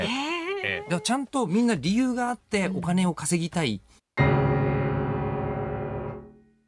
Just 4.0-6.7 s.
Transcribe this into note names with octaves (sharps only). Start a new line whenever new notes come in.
D1 G#1 C#2 C#3 A#6 C7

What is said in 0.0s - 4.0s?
ええだからちゃんとみんな理由があってお金を稼ぎたい